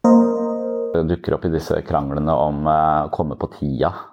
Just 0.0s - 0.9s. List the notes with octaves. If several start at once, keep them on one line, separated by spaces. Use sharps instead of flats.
A#3 A#4 C5 D#5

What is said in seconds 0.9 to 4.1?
dukker opp i disse kranglene om å komme på tida